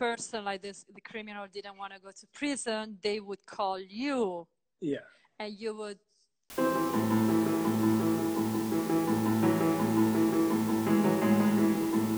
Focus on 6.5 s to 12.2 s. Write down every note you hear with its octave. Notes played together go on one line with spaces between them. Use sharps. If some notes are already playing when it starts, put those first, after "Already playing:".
E3 C4
E3
A2
A2
E3
E3
A2
A2
E3
E3
A2
A2
E3
E3
A2
A2
E3 F#3
E3
A2
A2
E3
E3
A2
A2
E3 G#3
E3 F#3
A2 G#3
A2 G#3
E3
E3
A2